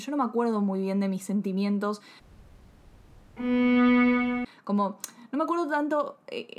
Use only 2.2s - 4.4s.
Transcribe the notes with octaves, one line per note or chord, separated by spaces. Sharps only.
B3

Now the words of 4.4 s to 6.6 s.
Como, No me acuerdo tanto eh,